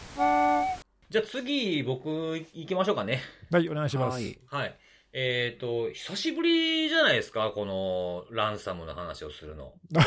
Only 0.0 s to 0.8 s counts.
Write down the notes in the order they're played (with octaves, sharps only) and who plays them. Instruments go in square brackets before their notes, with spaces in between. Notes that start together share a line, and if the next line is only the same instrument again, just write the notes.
[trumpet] D4 [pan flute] F#5